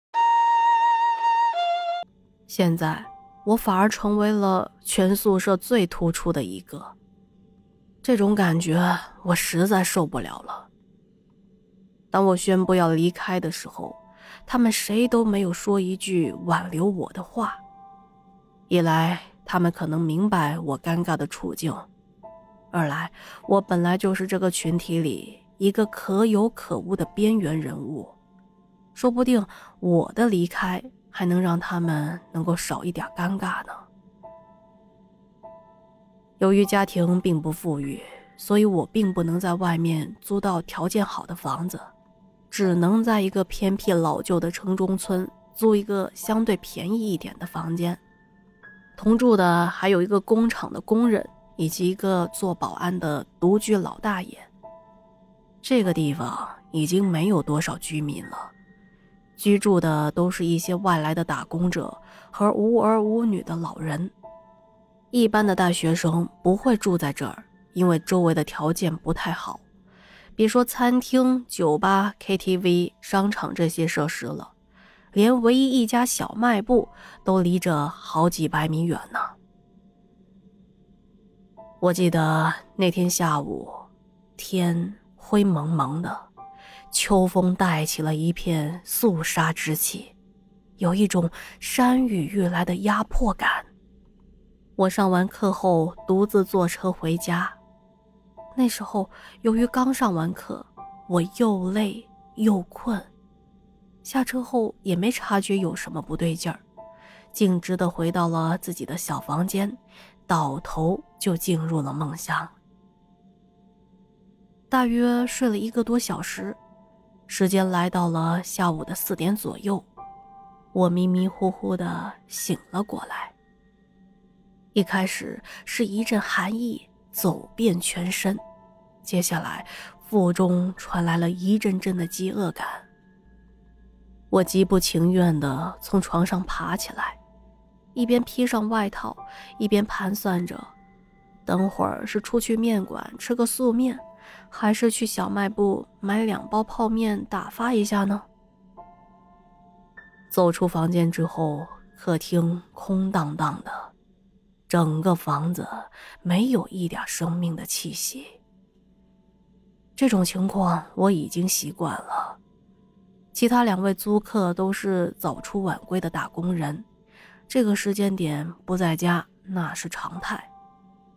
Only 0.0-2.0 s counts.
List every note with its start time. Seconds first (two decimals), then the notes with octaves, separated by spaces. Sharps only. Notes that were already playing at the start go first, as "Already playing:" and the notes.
0.15 A#5
1.21 A#5
1.56 F5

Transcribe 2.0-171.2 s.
现在我反而成为了全宿舍最突出的一个，这种感觉我实在受不了了。当我宣布要离开的时候，他们谁都没有说一句挽留我的话。一来，他们可能明白我尴尬的处境；二来，我本来就是这个群体里。一个可有可无的边缘人物，说不定我的离开还能让他们能够少一点尴尬呢。由于家庭并不富裕，所以我并不能在外面租到条件好的房子，只能在一个偏僻老旧的城中村租一个相对便宜一点的房间。同住的还有一个工厂的工人以及一个做保安的独居老大爷。这个地方已经没有多少居民了，居住的都是一些外来的打工者和无儿无女的老人。一般的大学生不会住在这儿，因为周围的条件不太好，别说餐厅、酒吧、KTV、商场这些设施了，连唯一一家小卖部都离着好几百米远呢。我记得那天下午，天。灰蒙蒙的，秋风带起了一片肃杀之气，有一种山雨欲来的压迫感。我上完课后独自坐车回家，那时候由于刚上完课，我又累又困，下车后也没察觉有什么不对劲儿，径直的回到了自己的小房间，倒头就进入了梦乡。大约睡了一个多小时，时间来到了下午的四点左右，我迷迷糊糊的醒了过来。一开始是一阵寒意走遍全身，接下来腹中传来了一阵阵的饥饿感。我极不情愿地从床上爬起来，一边披上外套，一边盘算着，等会儿是出去面馆吃个素面。还是去小卖部买两包泡面打发一下呢。走出房间之后，客厅空荡荡的，整个房子没有一点生命的气息。这种情况我已经习惯了。其他两位租客都是早出晚归的打工人，这个时间点不在家那是常态。